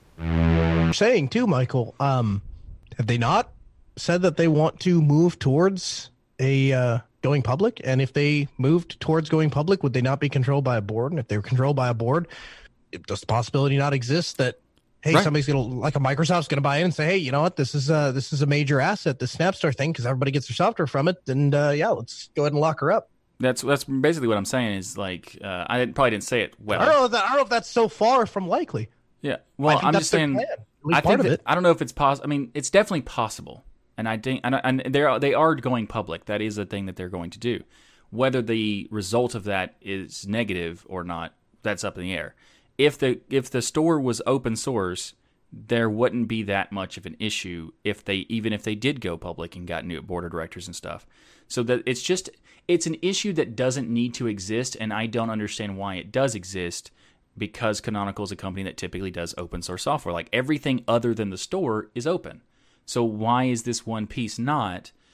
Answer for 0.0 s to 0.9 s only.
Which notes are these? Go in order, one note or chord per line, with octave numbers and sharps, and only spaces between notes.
E2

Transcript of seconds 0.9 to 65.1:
saying too, Michael. Um, have they not said that they want to move towards a uh, going public? And if they moved towards going public, would they not be controlled by a board? And if they were controlled by a board, does the possibility not exist that Hey, Right. somebody's gonna like a Microsoft's gonna buy in and say, hey, you know what? This is uh this is a major asset, the Snap Store thing, because everybody gets their software from it. And uh, yeah, let's go ahead and lock her up. That's that's basically what I'm saying. Is like uh, I didn't, probably didn't say it well. I don't know. If that, I don't know if that's so far from likely. Yeah. Well, I'm just saying. I think that. I don't know if it's possible. I mean, it's definitely possible, and I think and, and they are they are going public. That is a thing that they're going to do. Whether the result of that is negative or not, that's up in the air. If the if the store was open source, there wouldn't be that much of an issue if they even if they did go public and got new board of directors and stuff. So that it's just it's an issue that doesn't need to exist, and I don't understand why it does exist because Canonical is a company that typically does open source software. Like everything other than the store is open. So why is this one piece not?